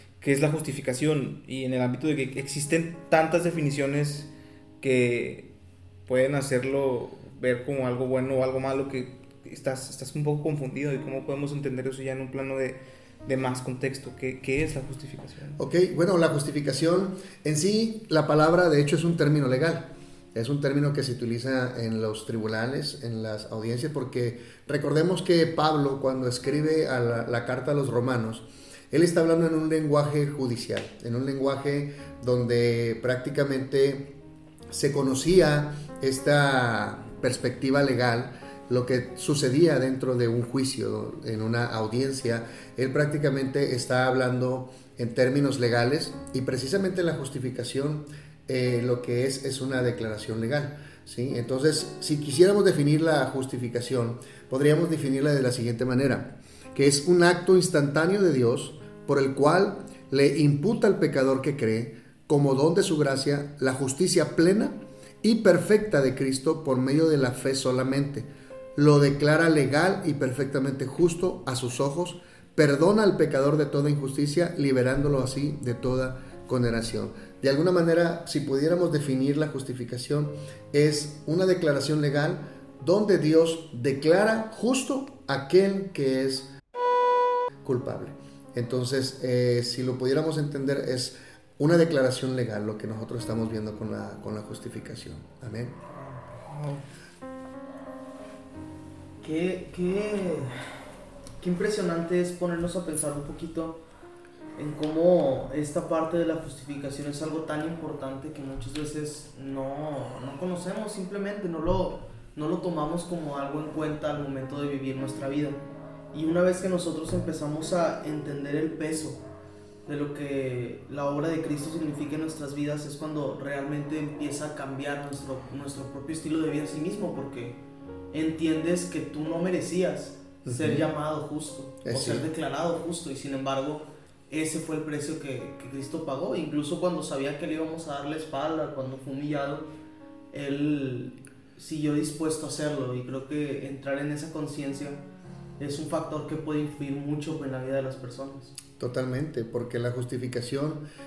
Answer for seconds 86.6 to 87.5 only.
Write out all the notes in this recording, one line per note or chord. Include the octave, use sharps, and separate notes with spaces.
B4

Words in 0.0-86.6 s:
¿qué es la justificación? Y en el ámbito de que existen tantas definiciones que pueden hacerlo ver como algo bueno o algo malo que estás, estás un poco confundido y cómo podemos entender eso ya en un plano de, de más contexto. ¿Qué, ¿Qué, es la justificación? Ok, bueno, la justificación en sí, la palabra de hecho es un término legal. Es un término que se utiliza en los tribunales, en las audiencias, porque recordemos que Pablo cuando escribe a la, la carta a los romanos, él está hablando en un lenguaje judicial, en un lenguaje donde prácticamente se conocía esta perspectiva legal, lo que sucedía dentro de un juicio, en una audiencia, él prácticamente está hablando en términos legales y precisamente la justificación eh, lo que es es una declaración legal. ¿sí? Entonces, si quisiéramos definir la justificación, podríamos definirla de la siguiente manera, que es un acto instantáneo de Dios por el cual le imputa al pecador que cree, como don de su gracia, la justicia plena y perfecta de Cristo por medio de la fe solamente. Lo declara legal y perfectamente justo a sus ojos, perdona al pecador de toda injusticia, liberándolo así de toda condenación. De alguna manera, si pudiéramos definir la justificación, es una declaración legal donde Dios declara justo aquel que es